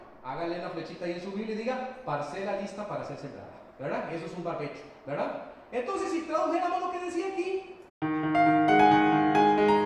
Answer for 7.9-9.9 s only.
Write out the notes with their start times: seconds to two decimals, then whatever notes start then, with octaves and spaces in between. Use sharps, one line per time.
8.02 D#3
8.23 D#3
8.35 F5
8.46 D#3
8.68 G#3 F#5
8.79 G#5
8.91 D#3 F#5
9.12 D#3
9.35 G#3 G#5
9.58 G#3
9.68 A#5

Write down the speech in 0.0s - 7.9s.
Háganle la flechita ahí en su Biblia y diga parcela lista para ser sembrada. ¿Verdad? Eso es un barbecho. ¿Verdad? Entonces, si tradujéramos lo que decía aquí,